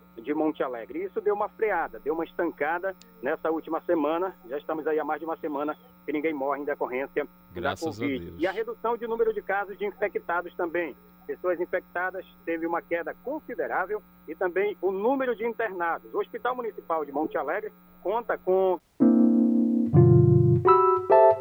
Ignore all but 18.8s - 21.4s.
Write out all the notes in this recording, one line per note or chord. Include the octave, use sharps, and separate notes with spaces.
A#3 C4 D4 E4
G2 B2 D3 E3 F#3 F4
F#4 G4 B5 E6
G4 A4 C5 E5 A5